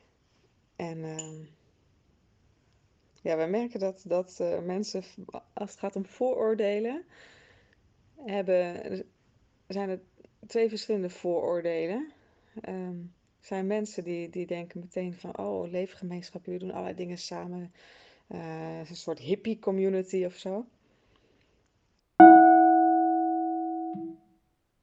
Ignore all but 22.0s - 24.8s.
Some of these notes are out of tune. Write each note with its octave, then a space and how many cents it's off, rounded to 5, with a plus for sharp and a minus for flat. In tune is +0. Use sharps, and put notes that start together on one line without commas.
E4 -10 F#5 -15